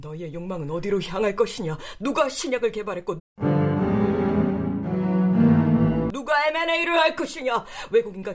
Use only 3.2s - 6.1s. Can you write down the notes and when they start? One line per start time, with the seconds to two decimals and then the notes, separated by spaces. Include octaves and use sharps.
3.40 G2 D3 F3
3.77 A1 E2 G3 G#3 C#4
4.82 E3 F#3
5.33 G2 D#3 E3 A3 A#3
5.72 A1 E3